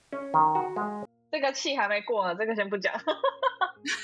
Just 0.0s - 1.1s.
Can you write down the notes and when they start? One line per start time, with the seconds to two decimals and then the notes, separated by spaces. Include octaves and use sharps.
0.13 C#4
0.34 D#3
0.55 F#4
0.76 G#3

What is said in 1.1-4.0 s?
这个气还没过呢，这个先不讲。